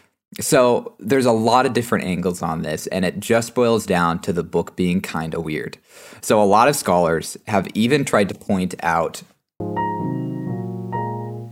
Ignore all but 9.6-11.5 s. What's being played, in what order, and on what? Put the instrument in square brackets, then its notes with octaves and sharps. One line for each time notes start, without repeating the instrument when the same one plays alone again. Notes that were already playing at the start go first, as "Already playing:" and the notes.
Already playing: [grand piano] G#2 F3 G#3
A#5
C3 D#3 F#3
A#2 F#3
A#2 G#3 A#5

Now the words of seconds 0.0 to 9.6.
So there's a lot of different angles on this, and it just boils down to the book being kind of weird. So a lot of scholars have even tried to point out